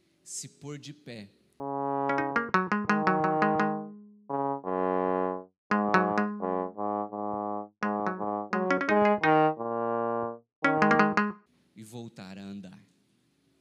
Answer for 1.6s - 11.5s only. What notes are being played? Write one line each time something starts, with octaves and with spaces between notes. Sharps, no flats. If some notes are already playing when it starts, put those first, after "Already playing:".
Already playing: C#3
C#4
D#4
A#3
F#3
G#3
D#3 G#3
F#3
F#3
G#3
G#3
C#3
F#2
G#2 G#3
F#3
G#3
F#2
G#2
G#2
G#2 G#3
F#3
G#2
F#3 G#3
C#4
C#4
G#3 D#4
G#4
D#3 D#4
A#2
D#3 C#4
G#3
A#3
G#3
G#3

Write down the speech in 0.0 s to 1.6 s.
se pôr de pé